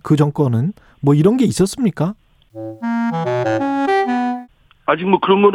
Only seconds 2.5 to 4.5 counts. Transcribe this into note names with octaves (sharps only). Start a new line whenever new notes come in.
A2
A#3
E3
B2
A2
C#4
G4
B3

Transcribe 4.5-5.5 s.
아직 뭐 그런 건